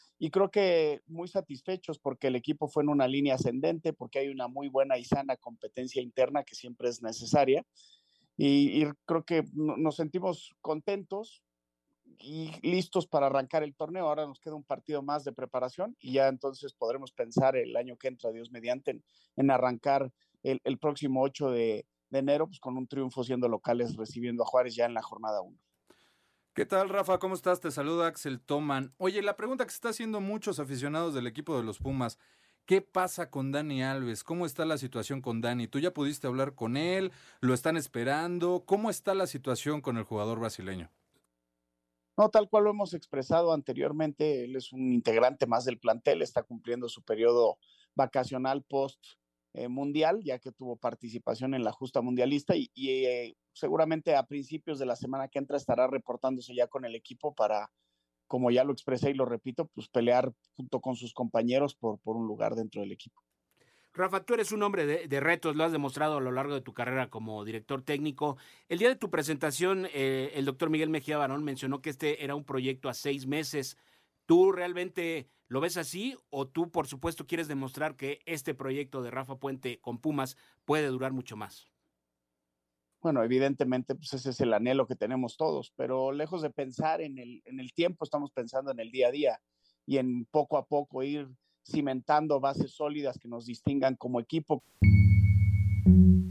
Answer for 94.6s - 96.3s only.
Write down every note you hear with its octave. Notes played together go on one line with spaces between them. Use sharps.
F2 G#2 C#7
F2 F#3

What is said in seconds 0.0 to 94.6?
Y creo que muy satisfechos porque el equipo fue en una línea ascendente, porque hay una muy buena y sana competencia interna que siempre es necesaria y, creo que nos sentimos contentos y listos para arrancar el torneo. Ahora nos queda un partido más de preparación y ya entonces podremos pensar el año que entra, Dios mediante, en, arrancar el, próximo 8 de, de enero pues, con un triunfo siendo locales recibiendo a Juárez ya en la jornada 1. ¿Qué tal, Rafa? ¿Cómo estás? Te saluda Axel Toman. Oye, la pregunta que se está haciendo muchos aficionados del equipo de los Pumas, ¿qué pasa con Dani Alves? ¿Cómo está la situación con Dani? ¿Tú ya pudiste hablar con él? ¿Lo están esperando? ¿Cómo está la situación con el jugador brasileño? No, tal cual lo hemos expresado anteriormente, él es un integrante más del plantel, está cumpliendo su periodo vacacional post eh, mundial, ya que tuvo participación en la justa mundialista y, eh, seguramente a principios de la semana que entra estará reportándose ya con el equipo para, como ya lo expresé y lo repito, pues pelear junto con sus compañeros por, por un lugar dentro del equipo. Rafa, tú eres un hombre de, retos, lo has demostrado a lo largo de tu carrera como director técnico. El día de tu presentación, eh, el doctor Miguel Mejía Barón mencionó que este era un proyecto a seis meses. ¿Tú realmente lo ves así o tú, por supuesto, quieres demostrar que este proyecto de Rafa Puente con Pumas puede durar mucho más? Bueno, evidentemente, pues ese es el anhelo que tenemos todos, pero lejos de pensar en el, en el tiempo, estamos pensando en el día a día y en poco a poco ir cimentando bases sólidas que nos distingan como equipo.